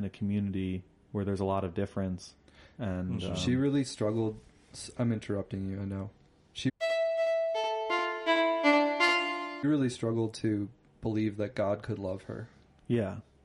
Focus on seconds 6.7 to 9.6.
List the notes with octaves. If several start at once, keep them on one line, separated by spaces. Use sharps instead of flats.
E5
E5
A4
F4
E4
D4
F4